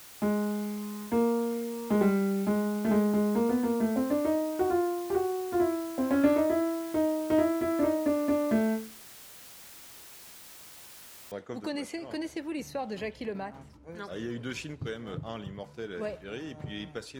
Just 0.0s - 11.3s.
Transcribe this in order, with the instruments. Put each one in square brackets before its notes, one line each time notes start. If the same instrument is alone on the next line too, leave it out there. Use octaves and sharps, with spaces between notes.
[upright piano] G#3
A#3
G#3
G3
G#3
A3
G#3
G#3
A#3
B3
A#3
A3
C4
D4
D#4
F#4
F4
G4
F#4
F4
E4
C4
C#4
D4
D#4
E4
D#4
D#4
E4
E4
D4
D#4
D4
D4
A3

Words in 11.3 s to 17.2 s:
Vous connaissez, connaissez-vous l'histoire de Jackie Lemat ah, Il y a eu deux films quand même, un l'immortel et puis il passait